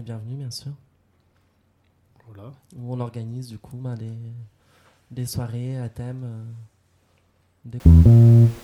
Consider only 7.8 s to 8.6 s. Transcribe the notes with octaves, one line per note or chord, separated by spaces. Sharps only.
E2
A#2